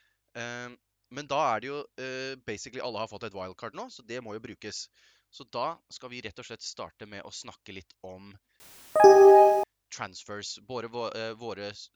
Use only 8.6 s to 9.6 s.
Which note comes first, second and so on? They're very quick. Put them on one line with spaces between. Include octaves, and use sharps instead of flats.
D#5 G#5 G4